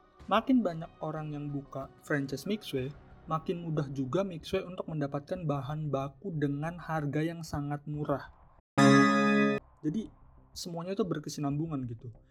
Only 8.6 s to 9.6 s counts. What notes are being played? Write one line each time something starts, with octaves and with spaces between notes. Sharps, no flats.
C#3 G#3 D#6 G#6 A6 B6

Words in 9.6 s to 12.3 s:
Jadi semuanya itu berkesinambungan gitu.